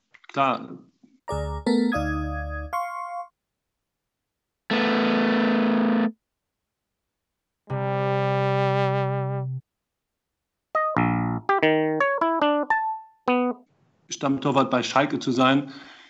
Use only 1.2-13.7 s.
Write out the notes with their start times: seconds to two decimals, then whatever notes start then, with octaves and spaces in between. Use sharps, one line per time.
1.28 D2 G#4 D5 A#5
1.66 A3 B3 A4 A#4
1.92 D2 D#4 D5 F5 D#6 G#6
2.73 F5 C6 C#6
4.71 A3 B3
7.70 C3 G3
10.75 D#5
10.97 A#1
11.49 G4
11.63 D#3
12.00 C#5
12.21 E4
12.42 D4
12.70 A5
13.28 B3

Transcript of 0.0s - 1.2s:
klar,